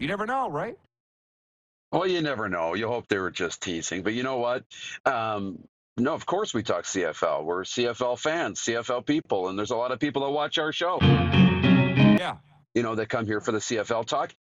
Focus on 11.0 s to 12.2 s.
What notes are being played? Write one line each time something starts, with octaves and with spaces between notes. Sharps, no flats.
F2 C#3 F3 A#3
F2 C#3 F#3
C3 F#3 C#4
C#3 G#3 D#4